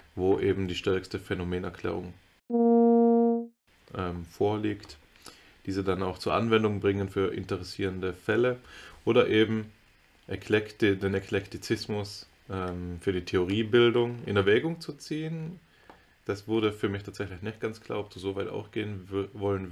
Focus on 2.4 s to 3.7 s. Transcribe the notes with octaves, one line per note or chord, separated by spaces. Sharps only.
A#3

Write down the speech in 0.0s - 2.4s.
wo eben die stärkste Phänomenerklärung